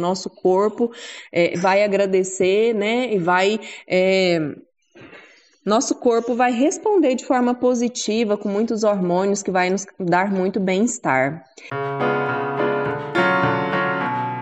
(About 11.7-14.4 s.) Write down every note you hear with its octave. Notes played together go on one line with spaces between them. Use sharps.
C#3
G#3 B3 D4 F4
C#3
G#3 B3 D4 F4
D3
F#3 C#4 F4
D3
F#3 C#4 F4
B2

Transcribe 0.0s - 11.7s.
Nosso corpo é, vai agradecer, né? E vai é, nosso corpo vai responder de forma positiva com muitos hormônios que vai nos dar muito bem-estar.